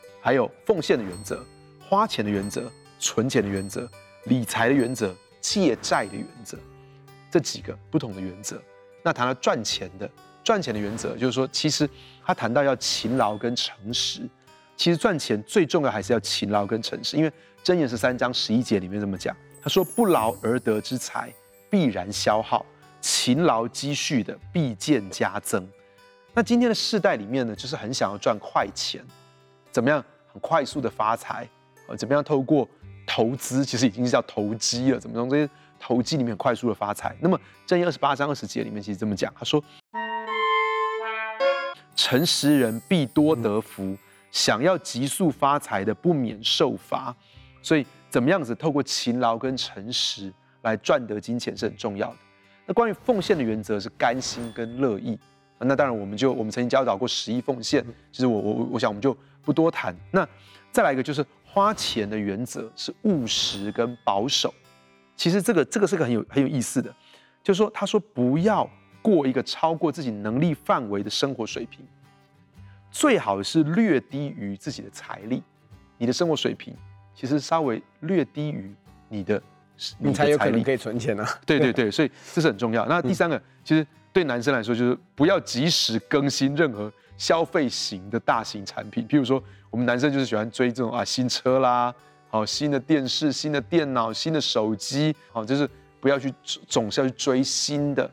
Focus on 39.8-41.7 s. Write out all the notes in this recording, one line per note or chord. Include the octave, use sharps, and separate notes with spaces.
A3 A#5
A4 C6
A3
F4 C#5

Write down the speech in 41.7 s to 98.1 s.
：“诚实人必多得福，嗯、想要急速发财的不免受罚。”所以怎么样子透过勤劳跟诚实来赚得金钱是很重要的。那关于奉献的原则是甘心跟乐意。那当然我们就我们曾经教导过十一奉献，其实我我我想我们就不多谈。那再来一个就是花钱的原则是务实跟保守。其实这个这个是个很有很有意思的。就是说，他说不要过一个超过自己能力范围的生活水平，最好是略低于自己的财力。你的生活水平其实稍微略低于你的，你，才有可能可以存钱啊。对对对， 所以这是很重要。那第三个，其实对男生来说，就是不要及时更新任何消费型的大型产品。譬如说，我们男生就是喜欢追这种啊新车啦，好新的电视、新的电脑、新的手机，好就是。不要去总是要去追新的。